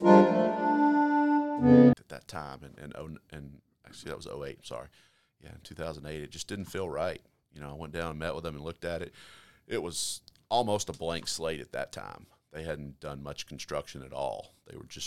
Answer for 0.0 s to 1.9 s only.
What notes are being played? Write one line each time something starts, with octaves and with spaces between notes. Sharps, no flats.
F3 G3 G#3 D4 F4 A#4
A3
D4
F2 C#3 B3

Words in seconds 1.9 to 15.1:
at that time. And and, and actually, that was 08, sorry. Yeah, in 2008, it just didn't feel right. You know, I went down and met with them and looked at it. It was almost a blank slate at that time. They hadn't done much construction at all. They were just